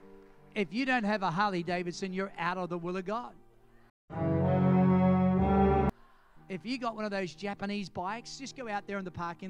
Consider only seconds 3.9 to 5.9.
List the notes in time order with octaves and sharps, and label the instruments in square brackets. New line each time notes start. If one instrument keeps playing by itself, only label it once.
[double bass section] F#2 C#3 E3
F#3
D2 C#3 G3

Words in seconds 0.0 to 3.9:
If you don't have a Harley Davidson, you're out of the will of God.